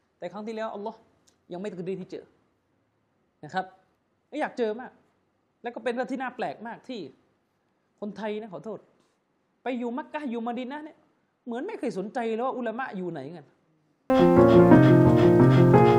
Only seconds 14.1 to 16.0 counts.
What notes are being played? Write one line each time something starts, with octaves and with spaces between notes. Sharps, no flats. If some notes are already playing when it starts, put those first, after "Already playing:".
Already playing: C4
F3
A#2 C#4
F3
F4
C3 D#4
F3
A#2
F3
C3
F3
A#2 G#4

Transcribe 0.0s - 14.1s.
แต่ครั้งที่แล้วอัลลอฮ์ยังไม่ตกดีที่เจอนะครับอยากเจอมากแล้วก็เป็นเรื่องที่น่าแปลกมากที่คนไทยนะขอโทษไปอยู่มักกะอยู่มาดินนะเนี่ยเหมือนไม่เคยสนใจเลยว่าอุลามะอยู่ไหนกัน